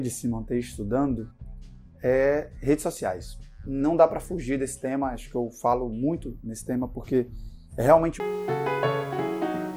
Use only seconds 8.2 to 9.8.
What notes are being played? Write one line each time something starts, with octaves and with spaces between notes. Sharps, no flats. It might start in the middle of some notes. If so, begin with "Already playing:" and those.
Already playing: F#3 G#4
C#3 F#4 A4
G#4 B4
C#3 A4 C#5
F#4
F#3 E4 G#4
D#4 F#4
F#3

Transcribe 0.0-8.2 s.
de se manter estudando, é redes sociais. Não dá para fugir desse tema, acho que eu falo muito nesse tema porque é realmente